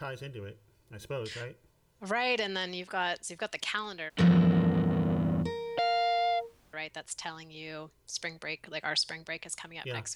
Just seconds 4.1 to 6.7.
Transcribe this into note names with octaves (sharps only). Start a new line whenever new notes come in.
E2 G2 F3 A4 A#4
A#4
F5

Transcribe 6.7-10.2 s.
right? That's telling you spring break, like our spring break is coming up yeah. next